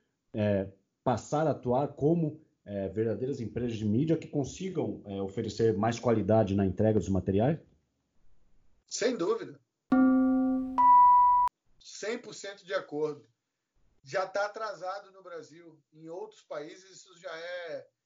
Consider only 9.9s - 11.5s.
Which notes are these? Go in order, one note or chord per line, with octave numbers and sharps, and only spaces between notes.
C4
B5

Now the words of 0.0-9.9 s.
é, passar a atuar como é, verdadeiras empresas de mídia que consigam é, oferecer mais qualidade na entrega dos materiais? Sem dúvida.